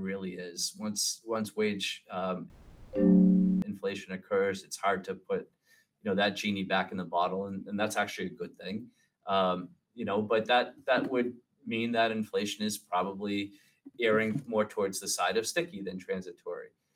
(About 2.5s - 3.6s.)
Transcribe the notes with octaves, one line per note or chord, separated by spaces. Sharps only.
F#3 A3 D4 G4 C5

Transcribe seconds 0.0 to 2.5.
really is. Once once wage um,